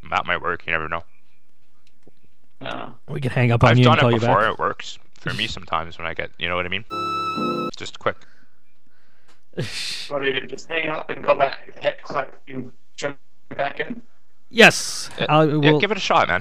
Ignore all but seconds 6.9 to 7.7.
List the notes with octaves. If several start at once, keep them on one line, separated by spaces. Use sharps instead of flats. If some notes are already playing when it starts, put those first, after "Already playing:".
Already playing: G#2 F3 G#3 E6
D3 F3 G#3 B3